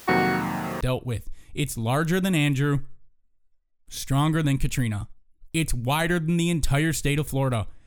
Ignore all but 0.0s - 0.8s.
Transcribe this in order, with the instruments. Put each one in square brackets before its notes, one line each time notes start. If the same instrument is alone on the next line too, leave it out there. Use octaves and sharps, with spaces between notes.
[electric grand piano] F2 C3 D#3 F#3 A#3 [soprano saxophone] F#4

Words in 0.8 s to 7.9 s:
dealt with. It's larger than Andrew, stronger than Katrina. It's wider than the entire state of Florida.